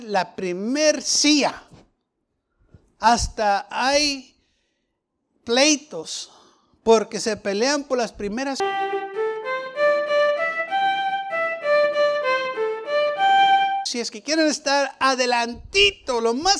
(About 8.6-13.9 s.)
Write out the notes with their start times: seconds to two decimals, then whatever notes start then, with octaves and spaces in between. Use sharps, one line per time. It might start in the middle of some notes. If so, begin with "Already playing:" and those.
Already playing: G4
9.15 A4
9.45 C5
9.76 D5
10.08 D5
10.38 E5
10.69 G5
11.31 E5
11.63 D5
11.94 D5
12.24 C5
12.56 A4
12.86 D5
13.18 G5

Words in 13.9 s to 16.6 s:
si que quieren estar adelantito, lo más